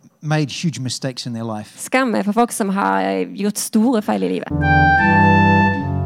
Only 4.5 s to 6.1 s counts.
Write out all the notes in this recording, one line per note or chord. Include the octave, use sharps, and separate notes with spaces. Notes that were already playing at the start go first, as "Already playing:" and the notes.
Already playing: E2 D3
G5
G2 E3 A5
F#2 C#3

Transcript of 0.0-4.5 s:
made huge mistakes in their life. Skam er for folk som har gjort store feil i livet.